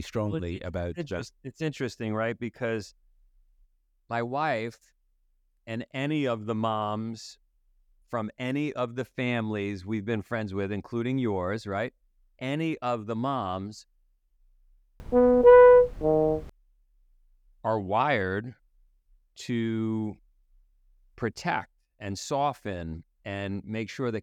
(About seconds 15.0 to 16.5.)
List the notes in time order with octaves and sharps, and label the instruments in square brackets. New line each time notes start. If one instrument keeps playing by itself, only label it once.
[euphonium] B3
B4
D#3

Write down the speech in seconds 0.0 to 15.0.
strongly well, about. It's, it's interesting, right? Because my wife and any of the moms from any of the families we've been friends with, including yours, right? Any of the moms